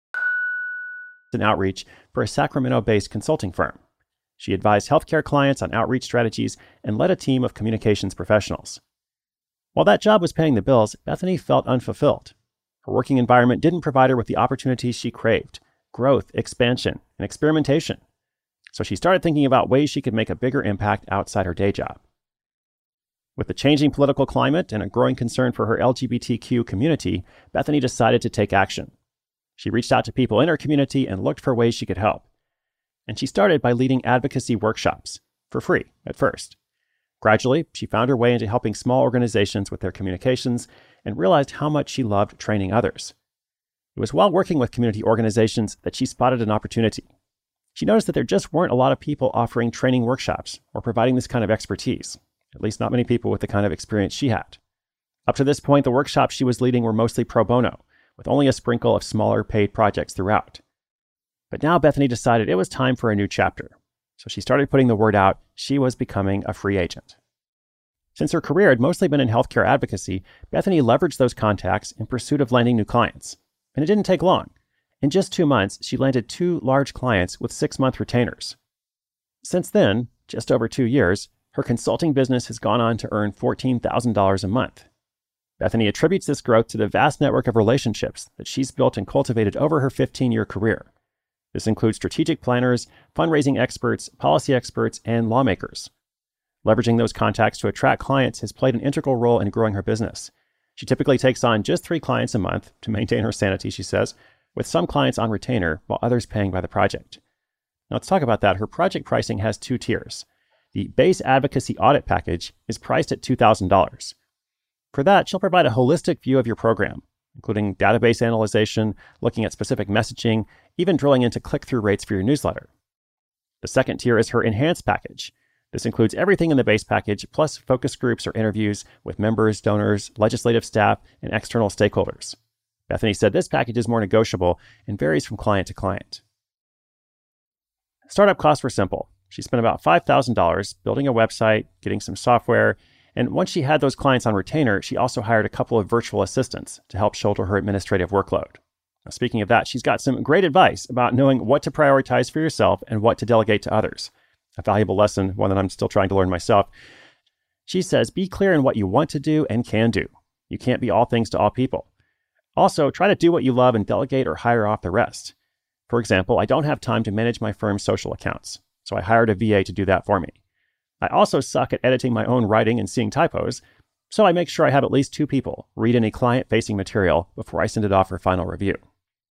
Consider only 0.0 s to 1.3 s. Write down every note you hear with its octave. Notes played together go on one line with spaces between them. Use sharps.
F#6